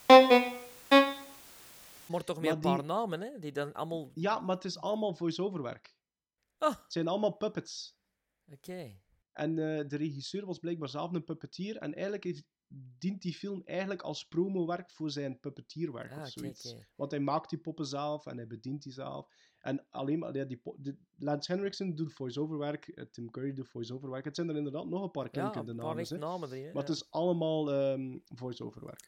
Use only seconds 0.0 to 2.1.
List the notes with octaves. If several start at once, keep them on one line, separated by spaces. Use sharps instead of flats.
C4
B3
C#4